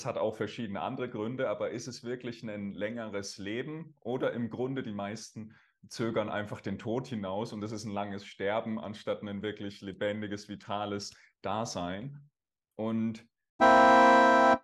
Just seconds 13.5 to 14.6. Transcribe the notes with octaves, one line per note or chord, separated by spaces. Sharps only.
A#3 C4 E4 E5 G5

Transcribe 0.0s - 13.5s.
hat auch verschiedene andere Gründe, aber ist es wirklich ein längeres Leben oder im Grunde die meisten zögern einfach den Tod hinaus und das ist ein langes Sterben anstatt ein wirklich lebendiges, vitales Dasein. Und